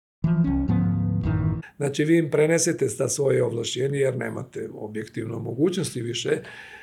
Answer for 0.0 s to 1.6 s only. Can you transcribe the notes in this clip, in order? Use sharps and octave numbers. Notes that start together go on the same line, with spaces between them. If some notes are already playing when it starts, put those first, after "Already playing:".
E3 F3
C2 C#4
D2 G#2 F3 B3
A1 F#2 D#3 E3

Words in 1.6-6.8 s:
Znači, vi im prenesete sta svoje ovlašćenje jer nemate objektivno mogućnosti više